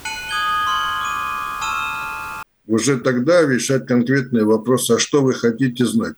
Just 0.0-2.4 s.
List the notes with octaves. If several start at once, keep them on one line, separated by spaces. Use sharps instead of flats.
A5 F#6 C7 C#7 D#7 F#7
D#6 G#6 G7
C6 C#6 F6
D6 D#7
A5 C#6 E6 F6 D#7 E7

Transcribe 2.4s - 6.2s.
уже тогда решать конкретные вопросы, а что вы хотите знать.